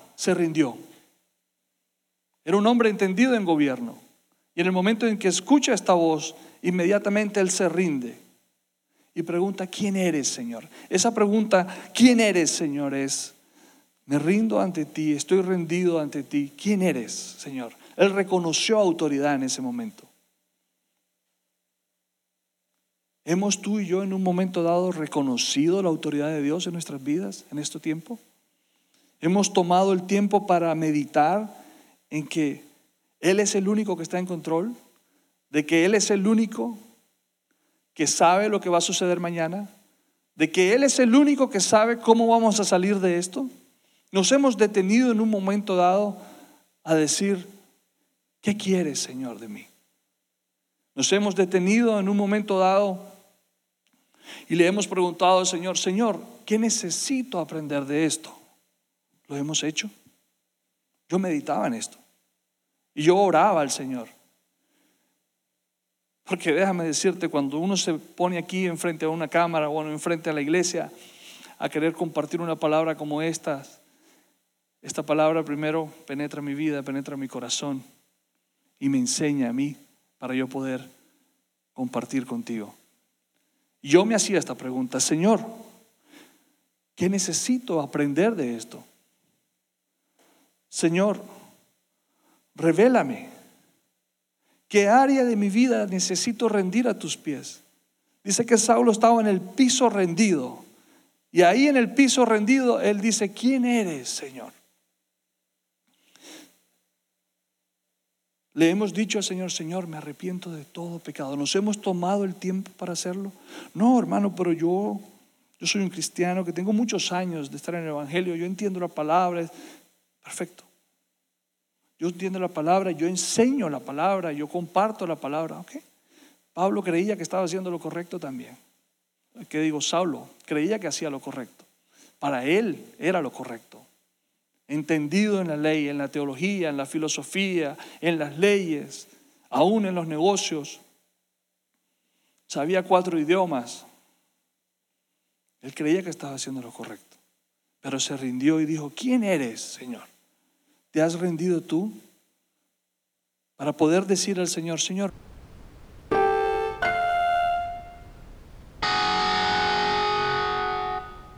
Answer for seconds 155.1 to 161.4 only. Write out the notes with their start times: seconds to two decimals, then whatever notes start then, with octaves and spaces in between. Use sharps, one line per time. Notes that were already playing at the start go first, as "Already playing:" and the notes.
156.12 G4 A4 G5
156.82 F5 F#6 C7
158.83 F#4 G#4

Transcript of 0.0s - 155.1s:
se rindió. Era un hombre entendido en gobierno. Y en el momento en que escucha esta voz, inmediatamente él se rinde y pregunta, ¿quién eres, Señor? Esa pregunta, ¿quién eres, Señor? Es, me rindo ante ti, estoy rendido ante ti. ¿Quién eres, Señor? Él reconoció autoridad en ese momento. ¿Hemos tú y yo en un momento dado reconocido la autoridad de Dios en nuestras vidas en este tiempo? ¿Hemos tomado el tiempo para meditar en que Él es el único que está en control? ¿De que Él es el único que sabe lo que va a suceder mañana, de que Él es el único que sabe cómo vamos a salir de esto. Nos hemos detenido en un momento dado a decir, ¿qué quieres, Señor, de mí? Nos hemos detenido en un momento dado Y le hemos preguntado al Señor, Señor, ¿qué necesito aprender de esto? ¿Lo hemos hecho? Yo meditaba en esto. Y yo oraba al Señor. Porque déjame decirte, cuando uno se pone aquí enfrente a una cámara o enfrente a la iglesia a querer compartir una palabra como esta, esta palabra primero penetra mi vida, penetra mi corazón y me enseña a mí para yo poder compartir contigo. Yo me hacía esta pregunta, Señor, ¿qué necesito aprender de esto? Señor, revélame qué área de mi vida necesito rendir a tus pies. Dice que Saulo estaba en el piso rendido. Y ahí en el piso rendido, él dice, ¿quién eres, Señor? Le hemos dicho al Señor, Señor, me arrepiento de todo pecado. ¿Nos hemos tomado el tiempo para hacerlo? No, hermano, pero yo, yo soy un cristiano que tengo muchos años de estar en el Evangelio, yo entiendo la palabra. Perfecto. Yo entiendo la palabra, yo enseño la palabra, yo comparto la palabra. Pablo creía que estaba haciendo lo correcto también. ¿Qué digo? Saulo creía que hacía lo correcto. Para él era lo correcto entendido en la ley, en la teología, en la filosofía, en las leyes, aún en los negocios. Sabía cuatro idiomas. Él creía que estaba haciendo lo correcto, pero se rindió y dijo, ¿quién eres, Señor? ¿Te has rendido tú? Para poder decir al Señor, Señor,